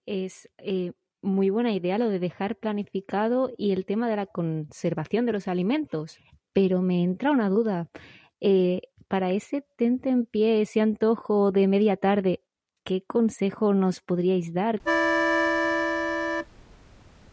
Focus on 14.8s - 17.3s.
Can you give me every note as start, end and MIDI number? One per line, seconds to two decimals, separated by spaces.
14.87 16.40 64
14.87 16.40 74